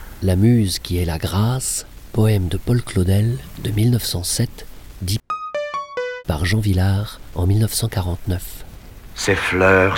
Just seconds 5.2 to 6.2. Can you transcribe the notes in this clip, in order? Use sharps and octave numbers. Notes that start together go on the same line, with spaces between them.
D#6
D5
C#6
B4